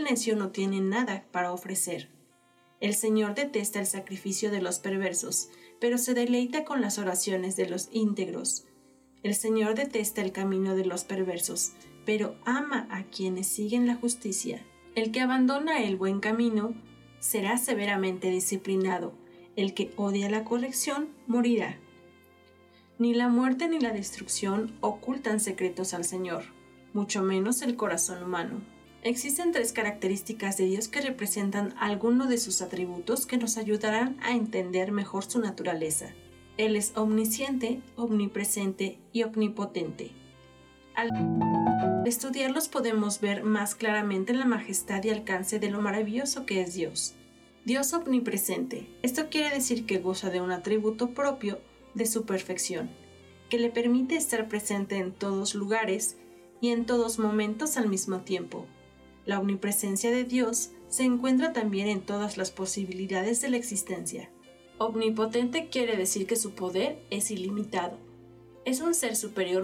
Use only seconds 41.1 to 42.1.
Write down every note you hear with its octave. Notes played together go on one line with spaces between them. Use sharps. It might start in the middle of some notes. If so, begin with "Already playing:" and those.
Already playing: A2 F#5
E3
A2
A5
E3 G#5
A2 F#5
F#3 E5